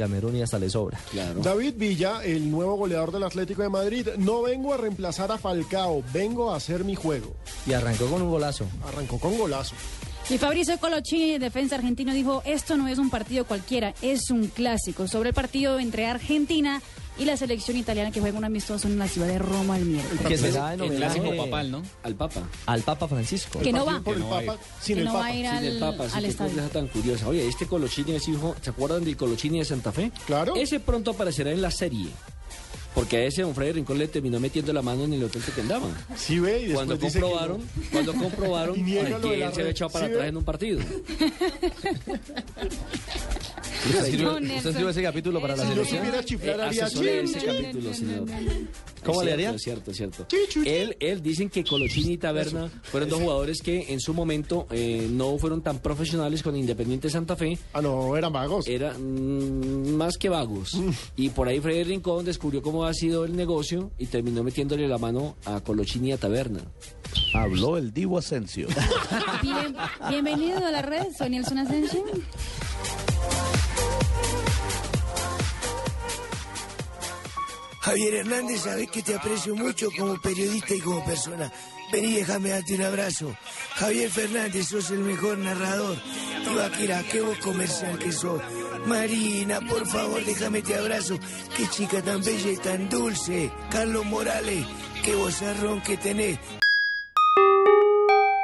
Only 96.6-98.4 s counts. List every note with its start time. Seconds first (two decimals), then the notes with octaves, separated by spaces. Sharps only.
96.62 G#6
97.17 D#6
97.37 G4
97.66 G#4
97.82 G#4
98.09 G5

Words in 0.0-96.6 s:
Camerún y hasta le sobra. Claro. David Villa, el nuevo goleador del Atlético de Madrid, no vengo a reemplazar a Falcao, vengo a hacer mi juego. Y arrancó con un golazo. Arrancó con golazo. Y Fabricio Colochini, defensa argentino, dijo, esto no es un partido cualquiera, es un clásico. Sobre el partido entre Argentina y la selección italiana que juega un amistoso en la ciudad de Roma el miércoles. Que será en El clásico papal, ¿no? Al Papa. al Papa Francisco. Que no va. Sin que el no Papa. va a ir Sin al, el Papa, al estadio. cosa tan curiosa. Oye, este Colochini es hijo, ¿se acuerdan del Colochini de Santa Fe? Claro. Ese pronto aparecerá en la serie. Porque a ese don Freddy Rincón le terminó metiendo la mano en el hotel que andaban. Sí, ve, y Cuando dice que comprobaron, no. cuando comprobaron Y que él se había echado para Sí, atrás ve. en un partido. ¿Usted escribió, Nelson. usted escribió ese capítulo para la yo selección? chiflar, Eh, haría asesoré chin, ese chin. capítulo, señor. ¿Cómo le haría? Es cierto, es cierto. Él, él dicen que Colochini y Taberna fueron dos jugadores que en su momento eh, no fueron tan profesionales con Independiente Santa Fe. Ah, no, eran vagos. Eran mm, más que vagos. Y por ahí Freddy Rincón descubrió cómo ha sido el negocio y terminó metiéndole la mano a Colochini y a Taberna. Habló el Divo Asensio. Bien- bienvenido a la red, soy Nelson Asensio. Javier Hernández, sabes que te aprecio mucho como periodista y como persona. Vení, déjame darte un abrazo. Javier Fernández, sos el mejor narrador. Ibaquira, qué vos comercial que sos. Marina, por favor, déjame te abrazo. Qué chica tan bella y tan dulce. Carlos Morales, qué vozarrón que tenés.